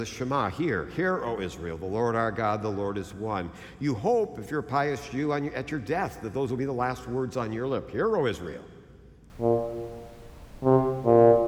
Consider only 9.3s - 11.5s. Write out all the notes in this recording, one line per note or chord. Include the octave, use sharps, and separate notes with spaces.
A#2
C3
A#2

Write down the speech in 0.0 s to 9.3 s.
this Shema Hear, hear, O Israel, the Lord our God, the Lord is one. You hope, if you're a pious Jew, your, at your death, that those will be the last words on your lip Hear, O Israel.